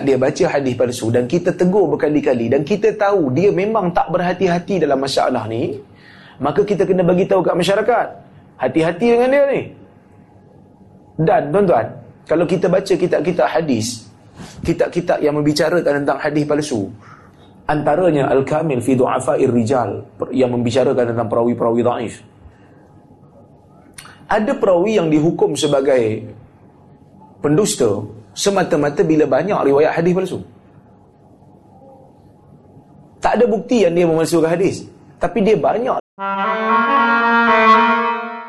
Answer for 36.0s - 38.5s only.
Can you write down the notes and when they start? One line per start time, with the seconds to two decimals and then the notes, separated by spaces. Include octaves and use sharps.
36.19 G3
36.36 G3
36.45 A3
36.70 A#3
36.87 C#4
36.97 A#3
37.22 A#3
37.48 A3
37.67 A3
37.74 A#3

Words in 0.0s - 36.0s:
dia baca hadis palsu dan kita tegur berkali-kali dan kita tahu dia memang tak berhati-hati dalam masalah ni, maka kita kena bagi tahu kat masyarakat. Hati-hati dengan dia ni. Dan tuan-tuan, kalau kita baca kitab-kitab hadis, kitab-kitab yang membicarakan tentang hadis palsu, antaranya Al-Kamil fi du'afa'ir rijal yang membicarakan tentang perawi-perawi dhaif. Ada perawi yang dihukum sebagai pendusta semata-mata bila banyak riwayat hadis palsu. Tak ada bukti yang dia memalsukan hadis. Tapi dia banyak